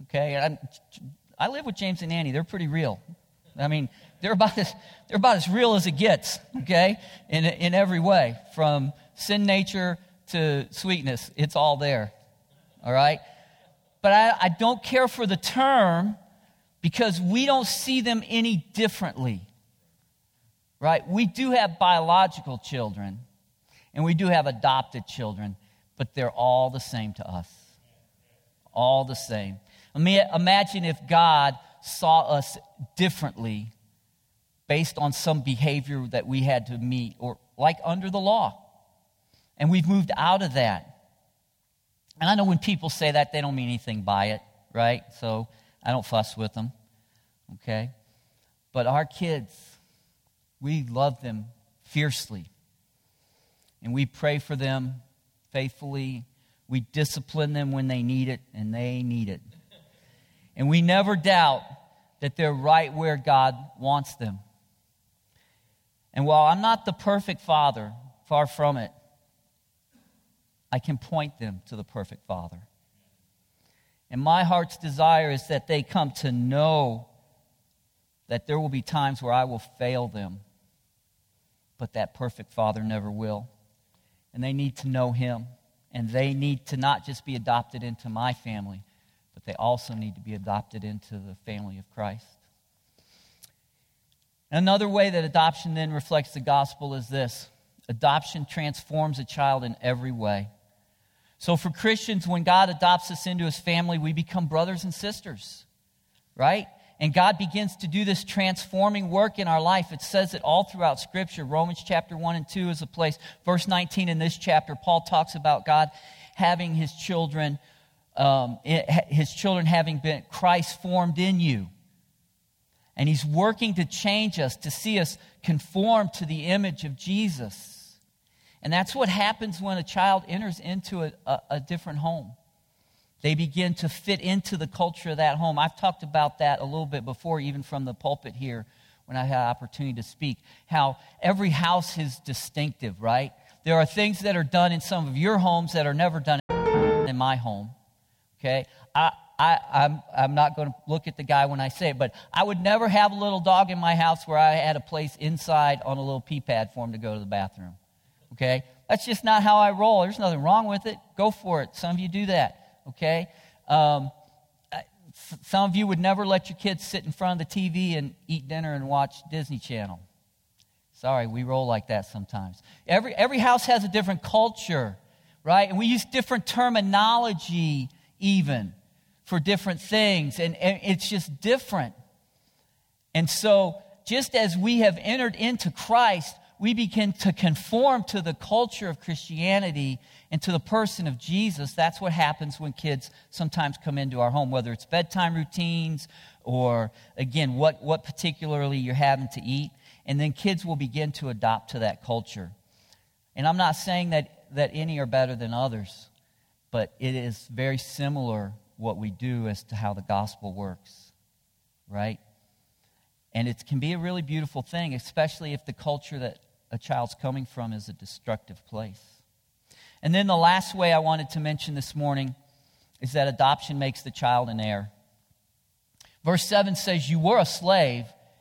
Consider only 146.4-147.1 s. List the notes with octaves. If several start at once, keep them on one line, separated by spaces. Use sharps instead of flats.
F1 A#4
A4
D#2 D#3 G#3
A4